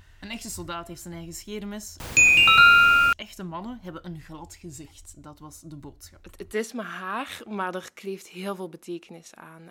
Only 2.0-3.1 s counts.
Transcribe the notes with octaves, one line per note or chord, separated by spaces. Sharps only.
D#7
D7
F7
E6
F6